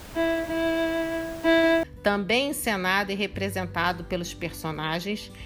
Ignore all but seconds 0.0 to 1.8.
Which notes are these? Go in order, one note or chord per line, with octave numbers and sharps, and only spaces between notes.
E4
E4
E4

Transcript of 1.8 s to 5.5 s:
também encenado e representado pelos personagens